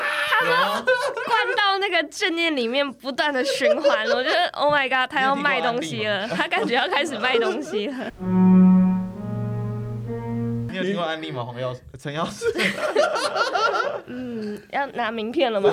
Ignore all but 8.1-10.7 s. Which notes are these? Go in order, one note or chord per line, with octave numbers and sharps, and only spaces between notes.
A2 F#3
A#2 G#3
A#2 A#3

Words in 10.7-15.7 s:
你有听过安利吗？黄药师、陈药师。嗯，要拿名片了吗？